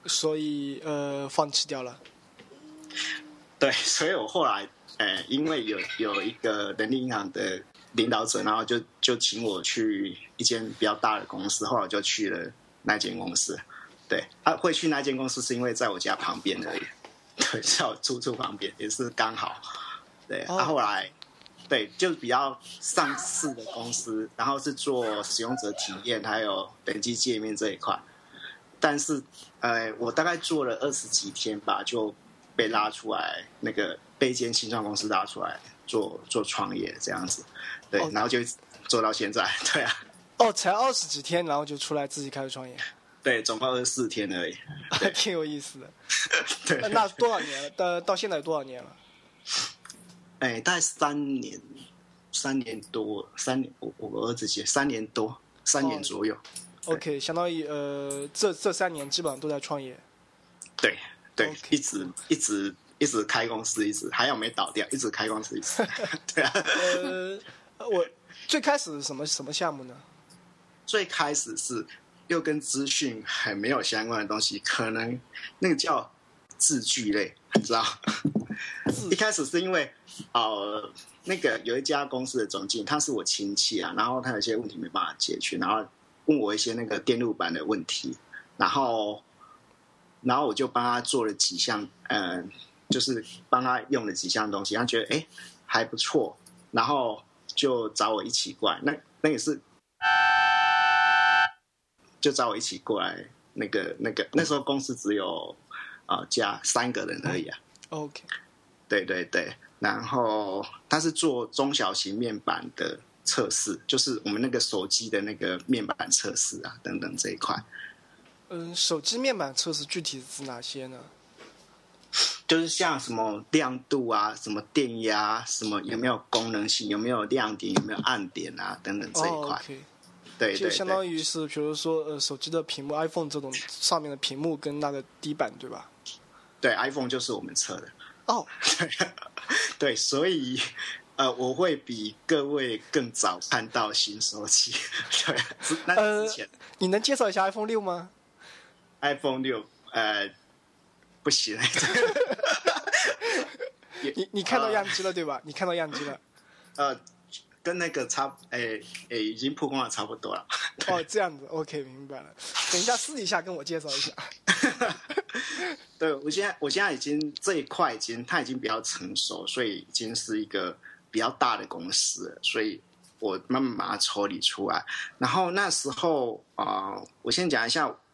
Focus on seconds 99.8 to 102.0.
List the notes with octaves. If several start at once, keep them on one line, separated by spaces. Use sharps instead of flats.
F#5 G5 A5 E6 F#6 G6